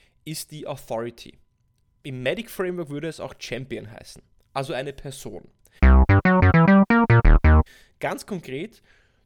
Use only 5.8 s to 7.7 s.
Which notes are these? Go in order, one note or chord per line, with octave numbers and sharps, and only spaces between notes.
C2
G2
F#3
F#2
E3
G3
A#3
A#2
D#1
D#2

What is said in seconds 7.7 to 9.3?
Ganz konkret,